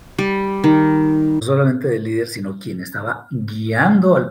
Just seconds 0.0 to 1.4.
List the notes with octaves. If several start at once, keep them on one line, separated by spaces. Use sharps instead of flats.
G3
D#3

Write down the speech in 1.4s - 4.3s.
solamente del líder, sino quien estaba guiando al